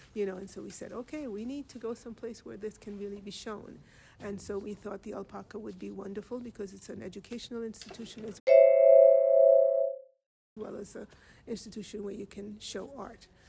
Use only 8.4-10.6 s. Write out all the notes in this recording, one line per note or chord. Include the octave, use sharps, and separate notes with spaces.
C5 C#5 E5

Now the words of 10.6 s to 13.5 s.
well as an institution where you can show art.